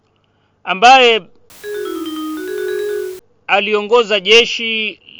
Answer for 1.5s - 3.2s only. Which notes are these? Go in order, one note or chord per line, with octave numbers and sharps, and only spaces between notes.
G#4
F#4
E4
D#4
D#4
D#4
F#4
G#4
F#4
G#4
G#4
F#4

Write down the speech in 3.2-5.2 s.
aliongoza jeshi